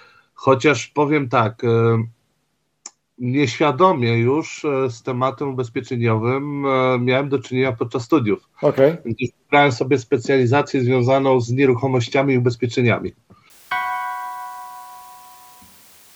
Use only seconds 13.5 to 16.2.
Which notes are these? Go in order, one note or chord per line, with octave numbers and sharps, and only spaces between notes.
F#5 B5 C#6 F#6 G6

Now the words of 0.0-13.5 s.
Chociaż powiem tak, e, nieświadomie już e, z tematem ubezpieczeniowym miałem do czynienia podczas studiów. Okay. Brałem sobie specjalizację związaną z nieruchomościami i ubezpieczeniami.